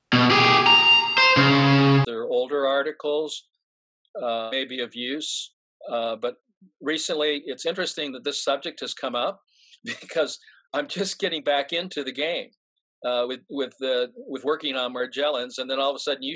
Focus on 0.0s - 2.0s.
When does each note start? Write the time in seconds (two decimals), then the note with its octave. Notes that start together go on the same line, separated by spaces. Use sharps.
0.13 B2
0.31 G4 G#4
0.67 A#5
1.18 C5
1.37 C#3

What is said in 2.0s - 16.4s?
They're older articles, uh, maybe of use. Uh, but recently, it's interesting that this subject has come up because I'm just getting back into the game uh, with with the with working on Morgellons, and then all of a sudden you